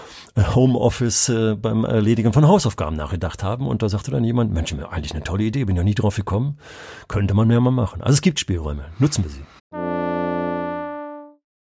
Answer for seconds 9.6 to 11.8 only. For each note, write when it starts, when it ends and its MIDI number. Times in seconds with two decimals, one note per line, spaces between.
9.74 10.97 41
9.74 11.34 62